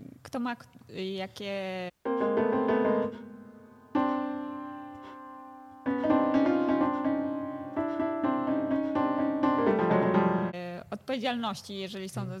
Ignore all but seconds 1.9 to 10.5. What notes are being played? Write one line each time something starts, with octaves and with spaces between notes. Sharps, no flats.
A#3 C4
G#3 A#3
A3 B3
A#3 C4
A3 B3
G#3 A#3
C4 D4
B3 C#4
D#4
C4 D4
C#4 D#4
D#4 F4
C#4 D#4
C4 D4
C#4 D#4
D4 E4
D4 E4
C4 D4
C#4 D#4
C#4 D#4
C4 D4
C#4 D#4
C4 D4
A#3
G3 A3
F3 G3
F#3 G#3
F#3 G#3
F3 G3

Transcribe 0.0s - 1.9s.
kto ma y, jakie